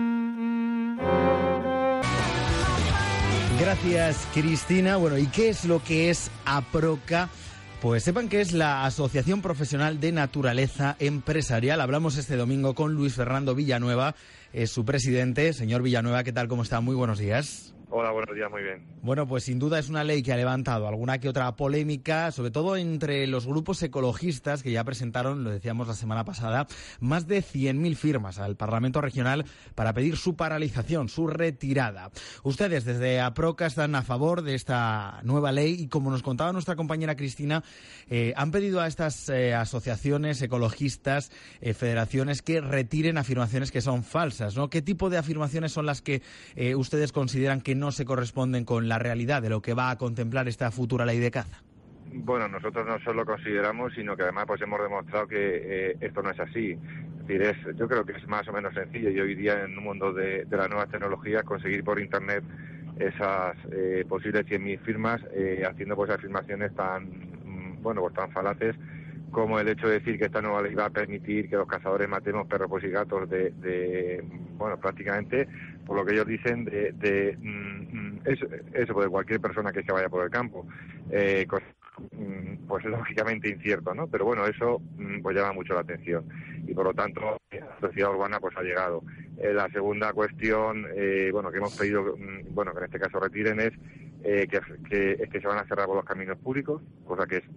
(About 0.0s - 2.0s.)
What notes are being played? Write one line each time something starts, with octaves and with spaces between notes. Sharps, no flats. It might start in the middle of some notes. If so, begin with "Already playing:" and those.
Already playing: A#3
A#3
F2 C#3 F#3 C4
C4